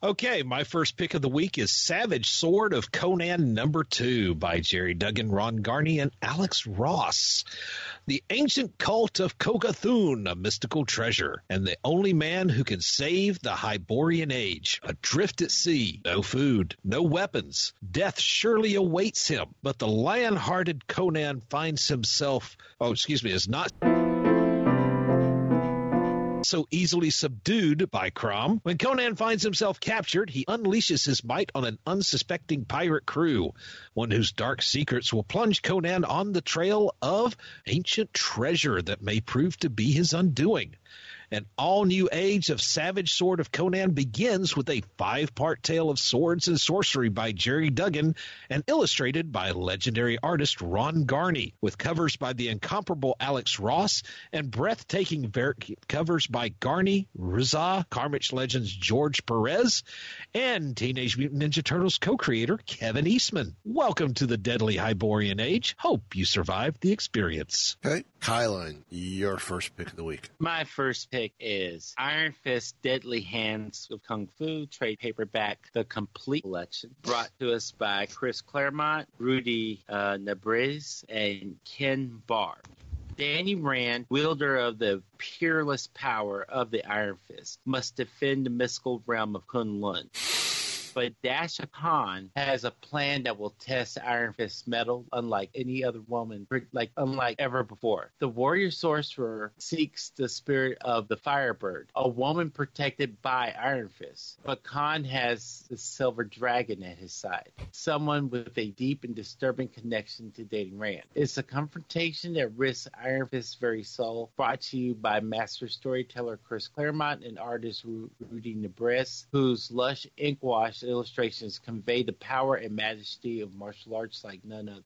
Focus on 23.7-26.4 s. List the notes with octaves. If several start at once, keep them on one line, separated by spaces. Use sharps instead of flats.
F3 B3 E4
F3 A3 C4 E4
C3 G3 B3 D4
C3 F3 A3 C4
E3 B3 E4
F3 B3 D4 F4